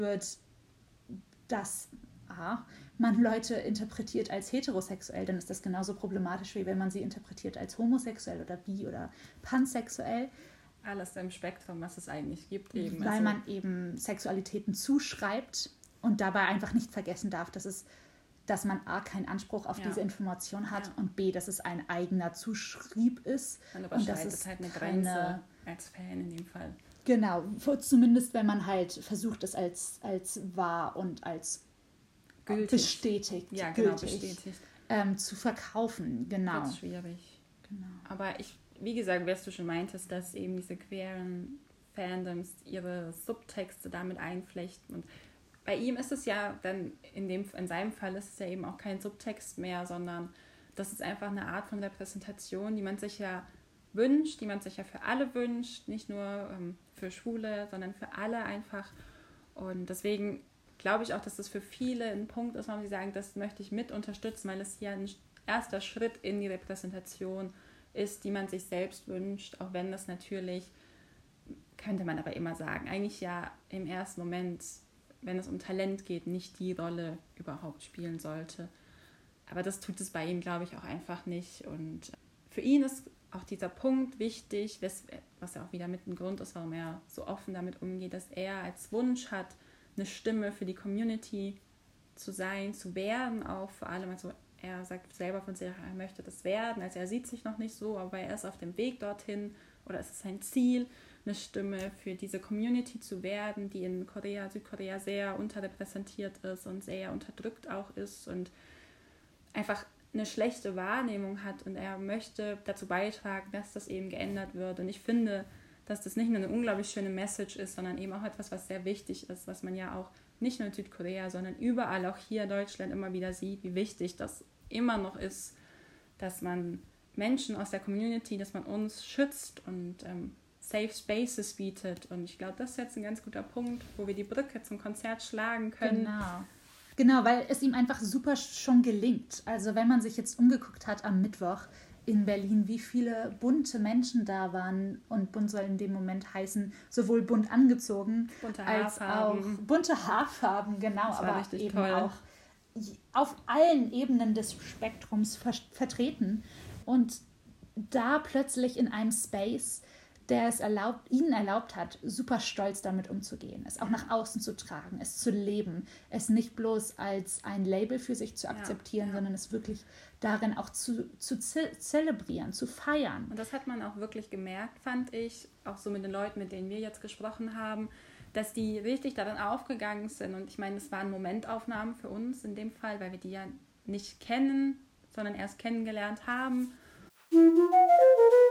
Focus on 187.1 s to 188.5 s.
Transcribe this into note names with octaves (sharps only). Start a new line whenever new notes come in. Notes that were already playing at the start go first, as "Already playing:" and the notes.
E4
F4
F#5
F5
C5
A#4
B4